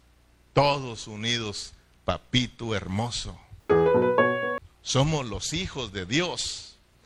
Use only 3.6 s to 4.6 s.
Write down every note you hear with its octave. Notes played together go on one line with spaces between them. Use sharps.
E2 G#4
B4
B2 F#3
B4
B2 C#5
B3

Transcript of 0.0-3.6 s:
todos unidos, papito hermoso.